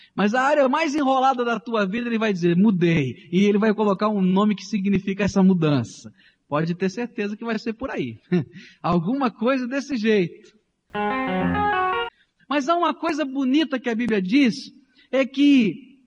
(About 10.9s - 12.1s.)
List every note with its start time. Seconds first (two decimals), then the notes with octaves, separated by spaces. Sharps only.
10.95 G#3
11.10 C4
11.27 F#3
11.40 F2
11.54 G#4
11.73 F#4
11.93 A#4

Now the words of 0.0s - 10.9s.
Mas a área mais enrolada da tua vida, ele vai dizer, mudei. E ele vai colocar um nome que significa essa mudança. Pode ter certeza que vai ser por aí. Alguma coisa desse jeito.